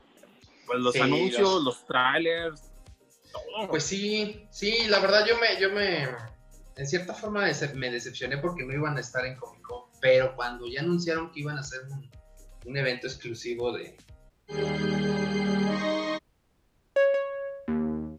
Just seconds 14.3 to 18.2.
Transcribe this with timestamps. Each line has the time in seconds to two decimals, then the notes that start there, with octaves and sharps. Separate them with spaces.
14.47 D#2 G3 G#4 G6 C7
15.64 D#4 D#5 C6 C#6 A#6
16.96 C#5
17.14 C#5
17.68 D#2